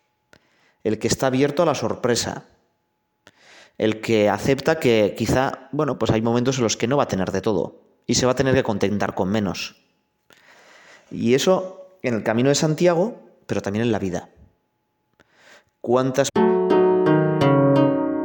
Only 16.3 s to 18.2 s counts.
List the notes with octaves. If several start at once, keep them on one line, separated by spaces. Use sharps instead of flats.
F#3 A3
F#3 D#4
D#3 D#4
C#3
D#4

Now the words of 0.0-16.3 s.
el que está abierto a la sorpresa, el que acepta que quizá, bueno, pues hay momentos en los que no va a tener de todo y se va a tener que contentar con menos. Y eso en el camino de Santiago, pero también en la vida. ¿Cuántas